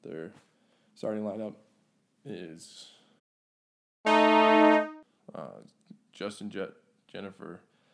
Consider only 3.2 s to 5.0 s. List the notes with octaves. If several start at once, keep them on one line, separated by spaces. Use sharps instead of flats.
A3 D#4